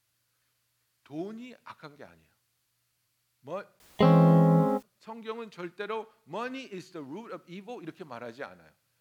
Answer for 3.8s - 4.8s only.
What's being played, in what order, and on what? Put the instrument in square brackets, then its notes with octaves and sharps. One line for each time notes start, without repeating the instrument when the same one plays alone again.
[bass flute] E3 [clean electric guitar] G#3 C4 C#4